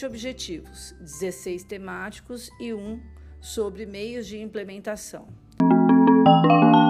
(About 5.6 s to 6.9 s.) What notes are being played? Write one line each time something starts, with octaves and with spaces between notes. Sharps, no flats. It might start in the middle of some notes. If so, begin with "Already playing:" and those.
Already playing: F3 A3 C4
A3
C4
C4
E3 G5
D4
F5
A#3
A5